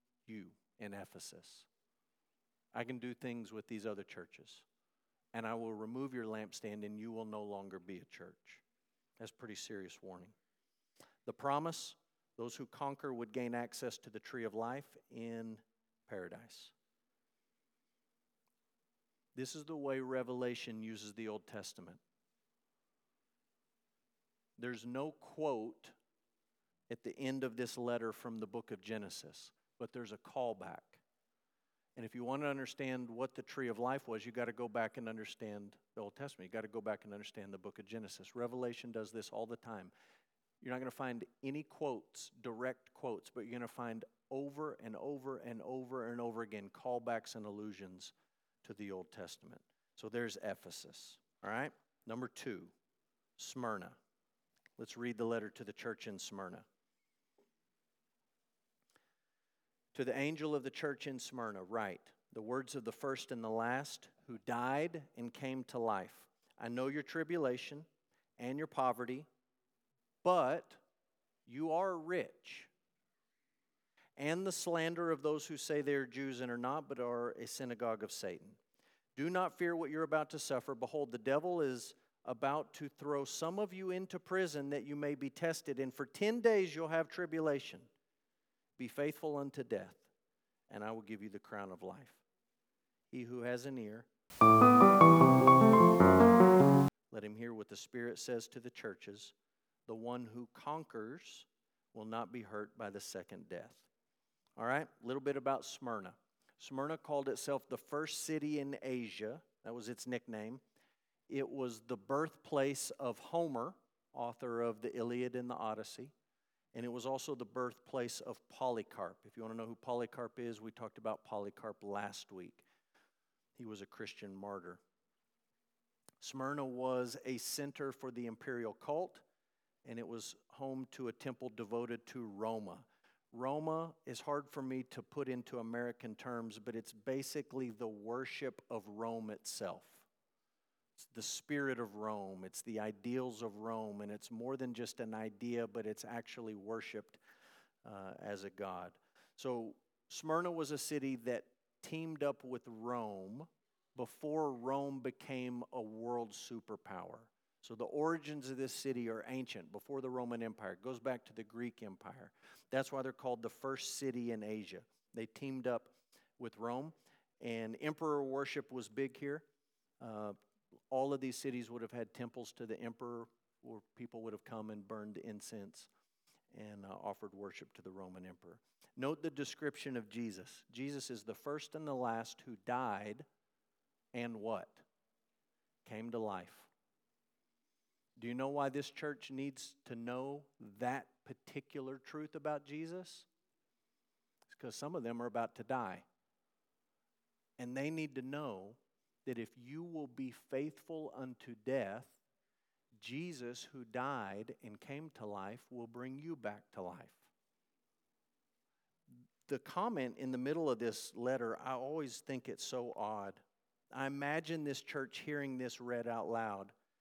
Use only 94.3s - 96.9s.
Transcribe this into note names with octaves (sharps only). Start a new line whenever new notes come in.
A2 D6
B3 D#6
G3 D6
E3 C#6
C3 C#6
C3
C#6
A3
C6
F3
F#2
A#3
F#3
C#3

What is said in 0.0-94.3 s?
you in Ephesus. I can do things with these other churches and I will remove your lampstand, and you will no longer be a church. That's pretty serious warning. The promise those who conquer would gain access to the tree of life in paradise. This is the way Revelation uses the Old Testament. There's no quote at the end of this letter from the book of Genesis, but there's a callback. And if you want to understand what the tree of life was, you've got to go back and understand the Old Testament. You've got to go back and understand the book of Genesis. Revelation does this all the time. You're not going to find any quotes, direct quotes, but you're going to find over and over and over and over again callbacks and allusions to the Old Testament. So there's Ephesus. All right? Number two, Smyrna. Let's read the letter to the church in Smyrna. To the angel of the church in Smyrna, write the words of the first and the last who died and came to life. I know your tribulation and your poverty, but you are rich. And the slander of those who say they are Jews and are not, but are a synagogue of Satan. Do not fear what you're about to suffer. Behold, the devil is about to throw some of you into prison that you may be tested, and for 10 days you'll have tribulation. Be faithful unto death, and I will give you the crown of life. He who has an ear,